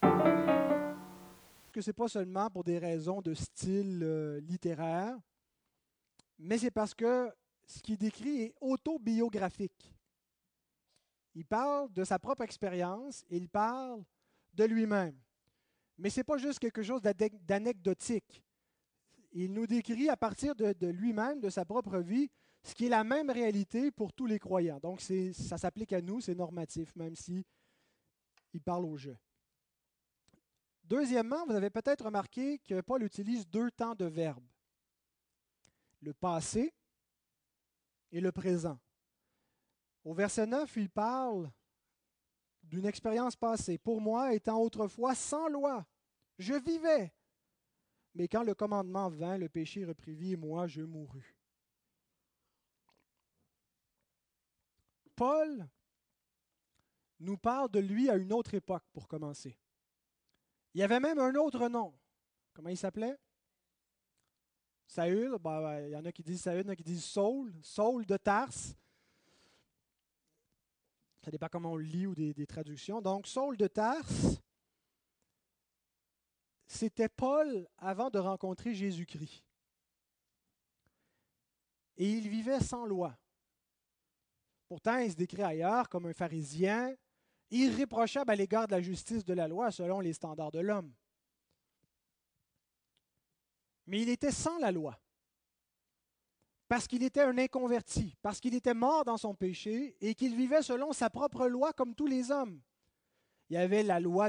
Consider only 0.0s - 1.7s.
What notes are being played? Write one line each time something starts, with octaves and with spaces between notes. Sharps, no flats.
F#2 D3 F3 G4 A4
D#4
D4 E4
C#4 D#4
D4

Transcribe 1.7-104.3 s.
que ce n'est pas seulement pour des raisons de style euh, littéraire, mais c'est parce que ce qu'il décrit est autobiographique. Il parle de sa propre expérience, il parle de lui-même. Mais ce n'est pas juste quelque chose d'anecdotique. Il nous décrit à partir de, lui-même, de sa propre vie, ce qui est la même réalité pour tous les croyants. Donc ça s'applique à nous, c'est normatif, même si il parle au jeu. Deuxièmement, vous avez peut-être remarqué que Paul utilise deux temps de verbe, le passé et le présent. Au verset 9, il parle d'une expérience passée. Pour moi, étant autrefois sans loi, je vivais. Mais quand le commandement vint, le péché reprit vie et moi, je mourus. Paul nous parle de lui à une autre époque, pour commencer. Il y avait même un autre nom. Comment il s'appelait? Saül. Ben, ben, il y en a qui disent Saül, il y en a qui disent Saul. Saul de Tarse. Ça dépend comment on lit ou des, traductions. Donc, Saul de Tarse, c'était Paul avant de rencontrer Jésus-Christ. Et il vivait sans loi. Pourtant, il se décrit ailleurs comme un pharisien irréprochable à l'égard de la justice de la loi selon les standards de l'homme. Mais il était sans la loi parce qu'il était un inconverti, parce qu'il était mort dans son péché et qu'il vivait selon sa propre loi comme tous les hommes. Il y avait la loi